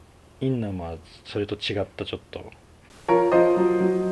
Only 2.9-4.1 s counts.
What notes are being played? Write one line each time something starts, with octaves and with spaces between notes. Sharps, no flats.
F3 A#4 C#5
F3 C5 D#5
F#3
F#3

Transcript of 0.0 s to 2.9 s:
インナムはそれと違ったちょっと